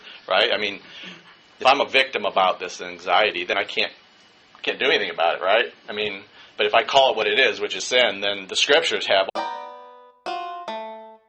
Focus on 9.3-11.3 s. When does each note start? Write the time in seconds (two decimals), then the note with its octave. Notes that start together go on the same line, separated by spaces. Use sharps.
9.35 B3 D5 G5 A5 A#5
10.26 F4 F#4
10.68 A3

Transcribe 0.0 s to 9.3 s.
right? I mean, if I'm a victim about this anxiety, then I can't can't do anything about it, right? I mean, but if I call it what it is, which is sin, then the scriptures have